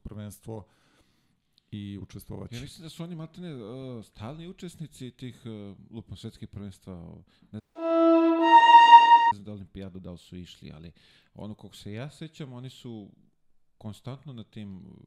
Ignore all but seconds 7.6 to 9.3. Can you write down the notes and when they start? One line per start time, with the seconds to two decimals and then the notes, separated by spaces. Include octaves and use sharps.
7.79 E4
8.41 A#5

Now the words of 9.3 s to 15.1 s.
znam da olimpijadu da li su išli, ali ono kog se ja sećam, oni su konstantno na tim uh,